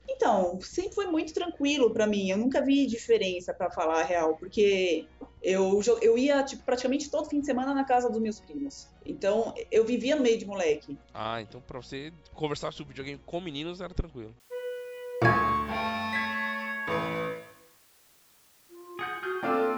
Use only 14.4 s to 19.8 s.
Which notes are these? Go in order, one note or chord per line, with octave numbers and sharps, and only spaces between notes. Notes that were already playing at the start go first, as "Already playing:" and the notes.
B4
D2 A#2 G#5 C#6
G2 A3 G5
C#5 G#6 B6
A1 B4
F4
F4 G#4 F#5 G6
F#4 G#4 F6 G6
A#3 C4 D4 F4 A4 E6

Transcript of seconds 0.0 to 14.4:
Então, sempre foi muito tranquilo pra mim. Eu nunca vi diferença, pra falar a real, porque eu, eu ia tipo, praticamente todo fim de semana na casa dos meus primos. Então, eu vivia no meio de moleque. Ah, então pra você conversar sobre videogame com meninos era tranquilo.